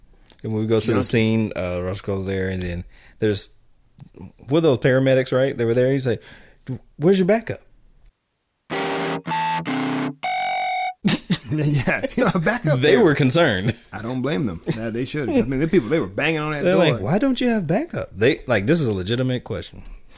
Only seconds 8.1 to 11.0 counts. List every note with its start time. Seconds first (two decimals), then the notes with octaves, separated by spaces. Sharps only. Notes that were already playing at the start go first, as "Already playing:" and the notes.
8.71 E2 C#4 G4 A#4
9.27 E2 A5
9.67 D3 C4
10.24 F#5 G5